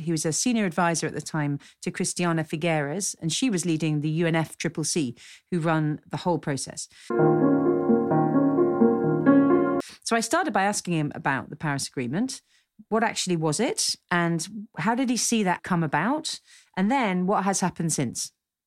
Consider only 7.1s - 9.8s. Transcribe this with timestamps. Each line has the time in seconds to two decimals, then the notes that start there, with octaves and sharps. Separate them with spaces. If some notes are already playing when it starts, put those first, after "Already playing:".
Already playing: A#3 F4
7.19 D#3
7.41 C#4
7.65 F4
7.89 A#3
8.11 D#3
8.34 C#4
8.57 F4
8.80 A#3
9.03 D#3
9.26 C#4
9.50 F4